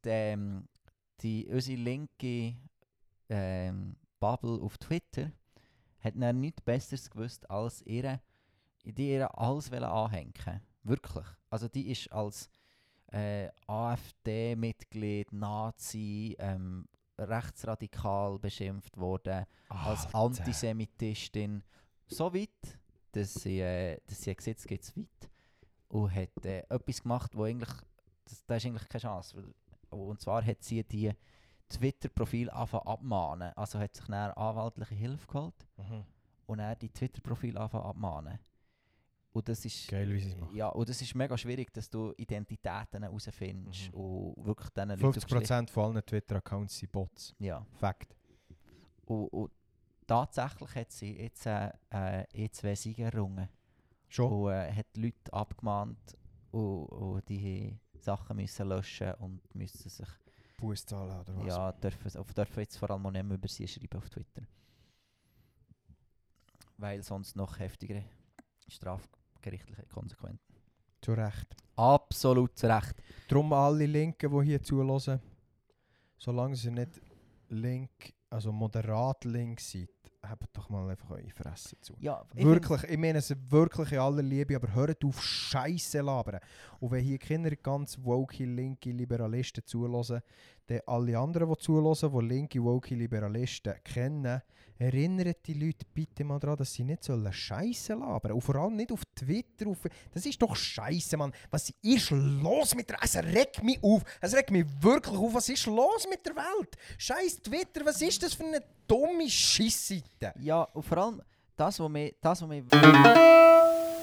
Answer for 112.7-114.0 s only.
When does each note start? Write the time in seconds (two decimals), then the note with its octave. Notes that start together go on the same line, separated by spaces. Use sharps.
112.72 D3
112.83 D#3
112.94 C#3
113.04 A#3
113.15 E4